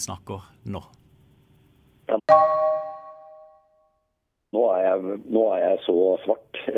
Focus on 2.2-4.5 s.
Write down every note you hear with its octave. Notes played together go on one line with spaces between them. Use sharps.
D#5 G5 C#6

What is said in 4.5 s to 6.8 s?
nå er, jeg, nå er jeg så svart,